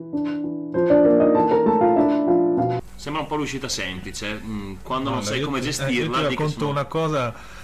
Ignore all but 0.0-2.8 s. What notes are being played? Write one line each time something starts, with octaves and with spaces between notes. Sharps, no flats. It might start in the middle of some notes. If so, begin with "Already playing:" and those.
Already playing: E3
D4
E3
F3 C5
D4 D5
A#3
D#4 D#5
E3 A4 A5
A#4 A#5
A3 A4 A5
F4 F5
D4 E4 E5
F3 F4 F5
B2 F4 F5